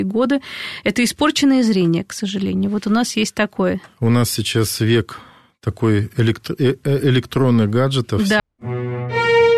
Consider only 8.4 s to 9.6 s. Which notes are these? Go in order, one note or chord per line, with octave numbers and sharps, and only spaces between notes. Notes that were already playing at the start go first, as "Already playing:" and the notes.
B2
A#4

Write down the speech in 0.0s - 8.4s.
годы– это испорченное зрение, к сожалению. Вот у нас есть такое. У нас сейчас век такой электро- э, э, электронных гаджетов да.